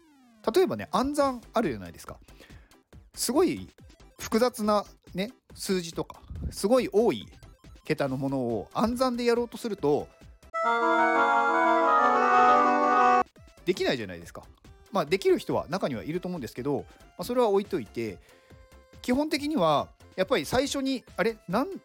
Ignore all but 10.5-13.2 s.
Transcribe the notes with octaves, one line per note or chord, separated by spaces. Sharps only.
E5
A#3 F5
E4 F5
A#3 F#5
C#4 F5
A#3
E4
F#5
A#3 F5
C#4 E5
D#5
B3 D5
G#4
A4
F#4
G4
B3 G#4
A4
G#4
D4
G4
B3 F#4
F#4 G4
G#4
B3 G4